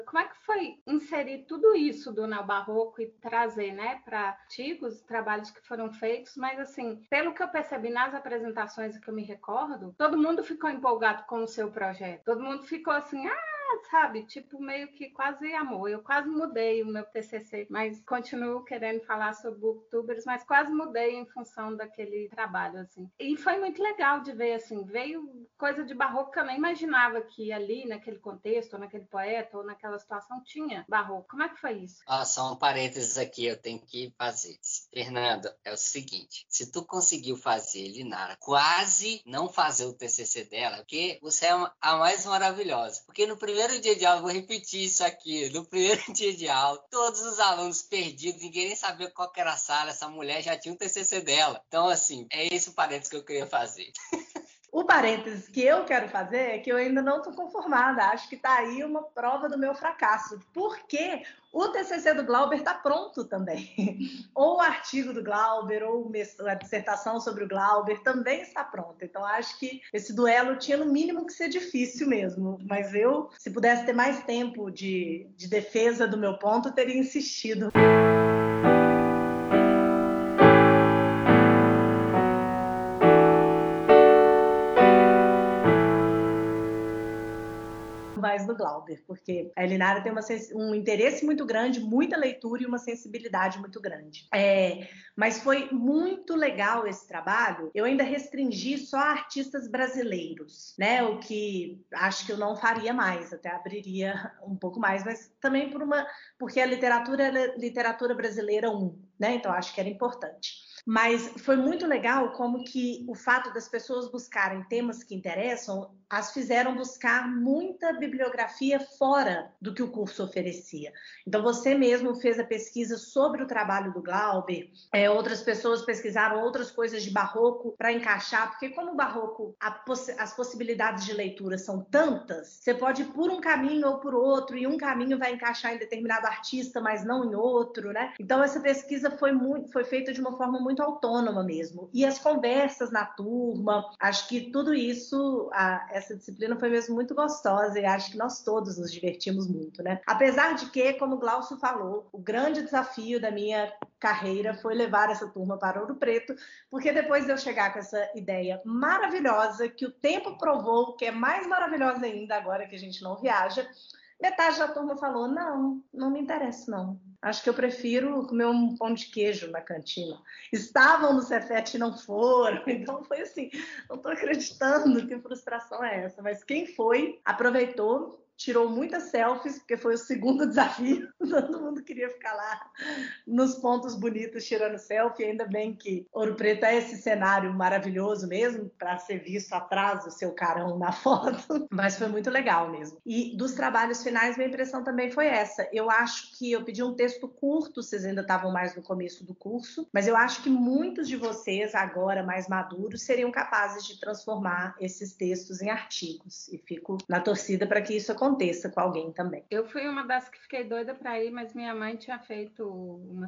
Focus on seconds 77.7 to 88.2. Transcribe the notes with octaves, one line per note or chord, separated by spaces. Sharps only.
A2 E3 A3 E4
E3 B3 D4 G4 B4
G3 B3 E4
A2 E3 A3 C#4 G4
A2 E3 G3 B3
F#3 B3 F#4
E3 A3 D4 F#4 A4
A3 D4 F#4 A4
G3 B3 F#4 B4
A2 E3 A3 E4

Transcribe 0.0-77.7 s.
Como é que foi inserir tudo isso do neobarroco e trazer, né, para artigos, trabalhos que foram feitos, mas assim, pelo que eu percebi nas apresentações que eu me recordo, todo mundo ficou empolgado com o seu projeto. Todo mundo ficou assim, ah, sabe? Tipo, meio que quase amor. Eu quase mudei o meu TCC, mas continuo querendo falar sobre booktubers, mas quase mudei em função daquele trabalho, assim. E foi muito legal de ver, assim, veio coisa de barroco que eu nem imaginava que ali, naquele contexto, ou naquele poeta, ou naquela situação, tinha barroco. Como é que foi isso? Ah, só um parênteses aqui, eu tenho que fazer. Fernando, é o seguinte, se tu conseguiu fazer, Linara, quase não fazer o TCC dela, porque você é a mais maravilhosa. Porque no primeiro primeiro dia de aula, vou repetir isso aqui, no primeiro dia de aula, todos os alunos perdidos, ninguém nem sabia qual era a sala, essa mulher já tinha um TCC dela. Então, assim, é esse o parênteses que eu queria fazer. O parênteses que eu quero fazer é que eu ainda não estou conformada. Acho que está aí uma prova do meu fracasso. Porque o TCC do Glauber está pronto também. ou o artigo do Glauber, ou a dissertação sobre o Glauber também está pronta. Então, acho que esse duelo tinha no mínimo que ser difícil mesmo. Mas eu, se pudesse ter mais tempo de, de defesa do meu ponto, teria insistido